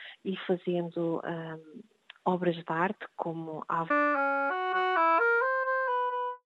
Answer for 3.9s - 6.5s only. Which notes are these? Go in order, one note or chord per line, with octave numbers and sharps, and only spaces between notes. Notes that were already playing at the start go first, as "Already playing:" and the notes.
Already playing: D4
C#4
F#4
F#4
E4
A#4
C5
C5
B4
B4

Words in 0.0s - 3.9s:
e fazendo um, obras de arte, como há